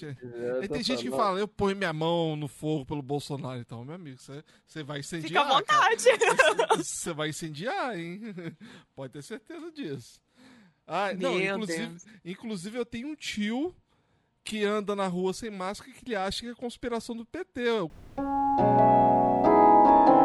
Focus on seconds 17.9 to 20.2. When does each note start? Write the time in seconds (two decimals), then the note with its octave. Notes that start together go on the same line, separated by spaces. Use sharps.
18.18 C#4
18.58 B2 F#3 G#3
18.78 E5
19.44 D#4 E4 G#4
19.85 C#4 A#4 G#5 A5
20.06 D3 E3 C4 A#4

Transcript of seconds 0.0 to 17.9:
gente, tô tem gente que fala, eu ponho minha mão no fogo pelo Bolsonaro. Então, meu amigo, você, você vai Fica incendiar. à cara. vontade. Você vai incendiar, hein? Pode ter certeza disso. Ah, não, Meu inclusive, Deus. inclusive eu tenho um tio que anda na rua sem máscara que ele acha que é conspiração do PT o